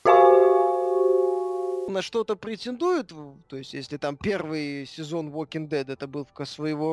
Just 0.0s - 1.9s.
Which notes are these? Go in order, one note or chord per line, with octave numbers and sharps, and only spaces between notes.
F#4 G4 C5 F5 G#5 C#6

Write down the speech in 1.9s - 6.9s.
на что-то претендуют. То есть, если там первый сезон Walking Dead это был своего